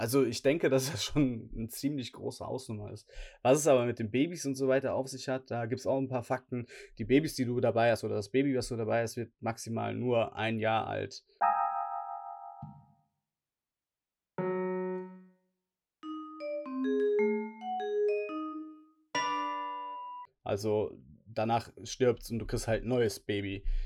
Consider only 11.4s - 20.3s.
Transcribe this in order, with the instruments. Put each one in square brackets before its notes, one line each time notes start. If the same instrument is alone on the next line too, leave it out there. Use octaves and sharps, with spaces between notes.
[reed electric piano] F5 G5 G#5 A#5 D#6 E6
[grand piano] F#3
[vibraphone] D#4
D5
C4
G#4
G#4
A3
F#5
G#4
D#5
D#4
[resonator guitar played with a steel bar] D4 B4 D5 [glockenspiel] B5 B6 F7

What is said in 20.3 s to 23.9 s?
Also danach stirbt's und du kriegst halt ein neues Baby.